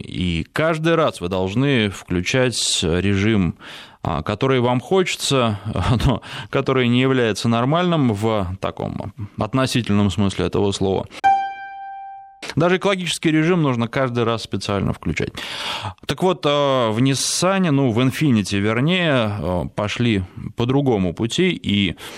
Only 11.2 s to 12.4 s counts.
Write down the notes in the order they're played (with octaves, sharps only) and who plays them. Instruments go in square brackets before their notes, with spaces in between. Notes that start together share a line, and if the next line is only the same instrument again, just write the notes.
[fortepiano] G5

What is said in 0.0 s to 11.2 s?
И каждый раз вы должны включать режим а, который вам хочется, но который не является нормальным в таком относительном смысле этого слова.